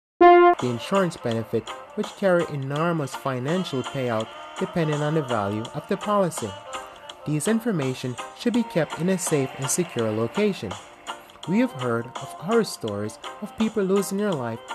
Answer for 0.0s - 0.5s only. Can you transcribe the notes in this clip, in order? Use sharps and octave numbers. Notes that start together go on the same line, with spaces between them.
F4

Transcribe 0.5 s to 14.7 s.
the insurance benefit which carry enormous financial payout depending on the value of the policy. These information should be kept in a safe and secure location. We have heard of horror stories of people losing their life